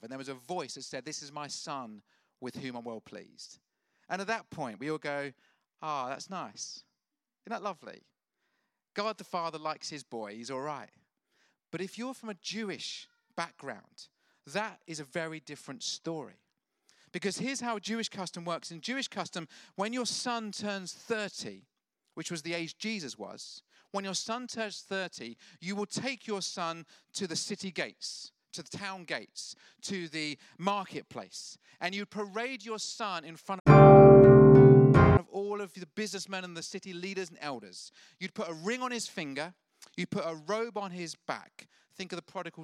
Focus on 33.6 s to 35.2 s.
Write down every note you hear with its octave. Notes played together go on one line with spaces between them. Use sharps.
C2 D3 A3 F4 G5 D6
C3
B3
A#1 F2 C5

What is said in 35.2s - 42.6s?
of all of the businessmen and the city leaders and elders. You'd put a ring on his finger, you'd put a robe on his back. Think of the prodigal